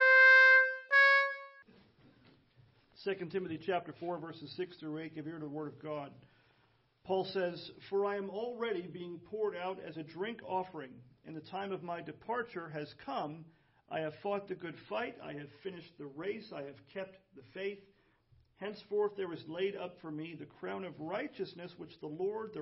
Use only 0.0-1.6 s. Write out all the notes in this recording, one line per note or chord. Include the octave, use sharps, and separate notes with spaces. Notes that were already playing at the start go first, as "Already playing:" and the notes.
Already playing: C5
C#5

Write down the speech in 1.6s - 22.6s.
2 Timothy chapter 4, verses 6 through 8, give ear to the Word of God. Paul says, For I am already being poured out as a drink offering, and the time of my departure has come. I have fought the good fight, I have finished the race, I have kept the faith. Henceforth there is laid up for me the crown of righteousness, which the Lord, the